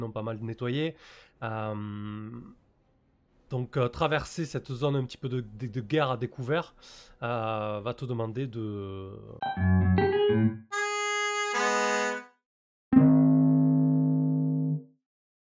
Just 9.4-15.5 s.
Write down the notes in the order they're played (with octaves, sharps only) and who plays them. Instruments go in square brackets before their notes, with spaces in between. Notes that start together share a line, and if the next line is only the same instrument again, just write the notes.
[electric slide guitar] G5
F#2
F#2
G4
G#4
A2
[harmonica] G#4
G#3 B3
[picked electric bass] D#3 C4